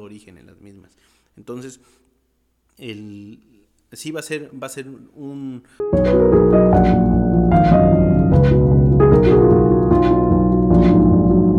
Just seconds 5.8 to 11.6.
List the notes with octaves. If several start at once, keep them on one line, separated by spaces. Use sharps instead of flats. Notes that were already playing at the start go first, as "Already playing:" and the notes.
Already playing: G#4
B1 C#5
B4
B2
A#4
B1 G#4
F#3 D#5
A#1 F#5
A#2
A#1
F3
G#1 F5
F#2 D#5
F3
C#3
C#2 B4
B2
C#2
F#3
G#4
B1 A#4
F#4
B2 G#4
F4
B1 F#4
F#3
B1 F4
B2
B1
F#3
A#1 F4
G#2
A#1
F#3